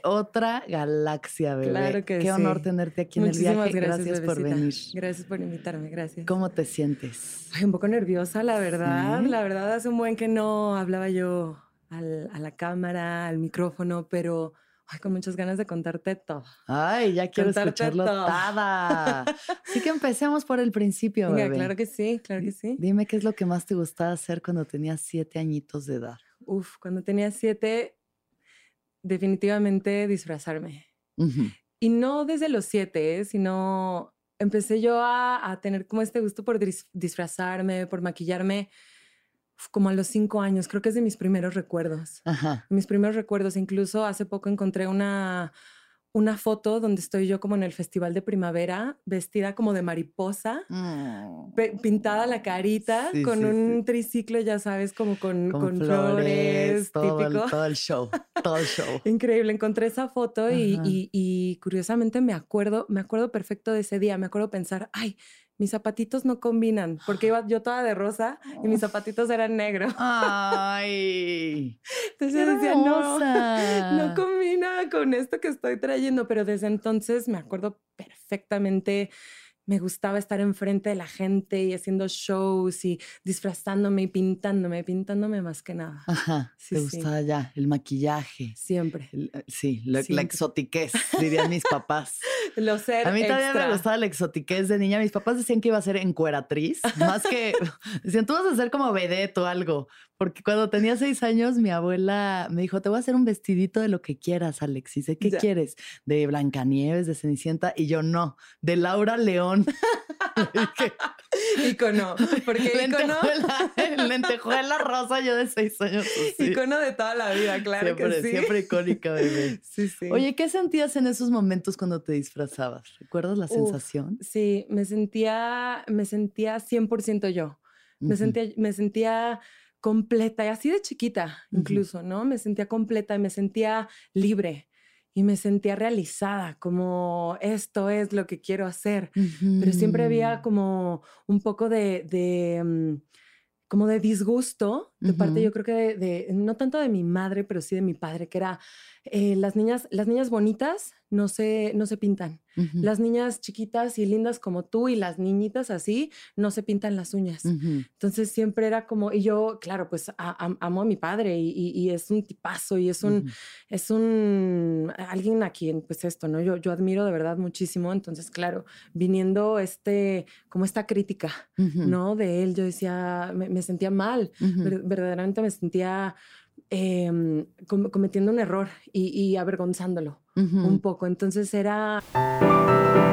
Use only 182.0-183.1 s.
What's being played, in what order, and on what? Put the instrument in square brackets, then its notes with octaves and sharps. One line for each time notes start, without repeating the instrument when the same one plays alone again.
[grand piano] C3 A5
E3 G3 B3 D4
D6
C3 E6
E6
E3 G3 B3 D4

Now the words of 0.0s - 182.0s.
otra galaxia, bebé. Claro que Qué honor tenerte aquí en el viaje. Gracias, por venir. Gracias por invitarme, gracias. ¿Cómo te sientes? Ay, un poco nerviosa, la verdad. La verdad, hace un buen que no hablaba yo al, a la cámara, al micrófono, pero ay, con muchas ganas de contarte todo. Ay, ya quiero escucharlo todo. Así que empecemos por el principio, Venga, claro que sí, claro que sí. Dime qué es lo que más te gustaba hacer cuando tenías siete añitos de edad. Uf, cuando tenía siete, definitivamente disfrazarme. Y no desde los siete, ¿eh? sino empecé yo a, a, tener como este gusto por disfrazarme, por maquillarme como a los cinco años, creo que es de mis primeros recuerdos. Ajá. Mis primeros recuerdos, incluso hace poco encontré una, una foto donde estoy yo como en el festival de primavera, vestida como de mariposa, mm. pintada la carita, con un triciclo, ya sabes, como con, con, flores, todo, típico. El, todo el show, todo el show. Increíble, encontré esa foto y, y, y, curiosamente me acuerdo, me acuerdo perfecto de ese día, me acuerdo pensar, ay, mis zapatitos no combinan, porque iba yo toda de rosa y mis zapatitos eran negros. Ay. entonces decía, no, no combina con esto que estoy trayendo, pero desde entonces me acuerdo perfectamente me gustaba estar enfrente de la gente y haciendo shows y disfrazándome y pintándome, pintándome más que nada. Ajá. Sí, te gustaba ya el maquillaje. Siempre. Sí, la exotiquez, dirían mis papás. Lo sé. A mí también me gustaba la exotiquez de niña. Mis papás decían que iba a ser encueratriz, más que decían, tú vas a ser como vedette o algo. Porque cuando tenía seis años, mi abuela me dijo, te voy a hacer un vestidito de lo que quieras, Alexis. ¿De qué quieres? ¿De Blancanieves, de Cenicienta? Y yo, no, de Laura León. Icono. Porque lentejuela, lentejuela rosa, yo de seis años. Pues Icono de toda la vida, claro siempre, que sí. Siempre icónica, bebé. Sí, sí. Oye, ¿qué sentías en esos momentos cuando te disfrazabas? ¿Recuerdas la sensación? Sí, me sentía, me sentía 100% yo. Me sentía, me sentía completa y así de chiquita incluso, ¿no? Me sentía completa y me sentía libre y me sentía realizada, como esto es lo que quiero hacer. Pero siempre había como un poco de, mm, como de disgusto de parte, yo creo que de, no tanto de mi madre, pero sí de mi padre, que era eh, las niñas, las niñas bonitas no se, no se pintan. Ujú. Las niñas chiquitas y lindas como tú y las niñitas así no se pintan las uñas. Ujú. Entonces siempre era como, y yo, claro, pues a- am- amo a mi padre y, y- y es un tipazo y es un, Ujú. es un, alguien a quien, pues esto, ¿no? Yo, yo admiro de verdad muchísimo. Entonces, claro, viniendo este, como esta crítica. ¿no? De él, yo decía, me, me sentía mal, verdaderamente me sentía em, com- cometiendo un error y, y avergonzándolo un poco. Entonces era...